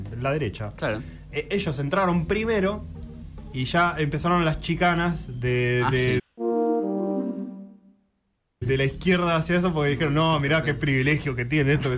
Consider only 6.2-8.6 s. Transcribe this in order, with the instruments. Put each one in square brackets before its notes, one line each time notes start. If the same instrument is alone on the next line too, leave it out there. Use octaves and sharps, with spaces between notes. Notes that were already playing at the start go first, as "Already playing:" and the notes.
[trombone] A#3 [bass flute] F4
[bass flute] D#4
D#4
[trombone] G3
[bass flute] F4
D#4
C4
A#3
G3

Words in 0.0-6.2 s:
la derecha. Claro. Eh, ellos entraron primero y ya empezaron las chicanas de, Ah, de- sí.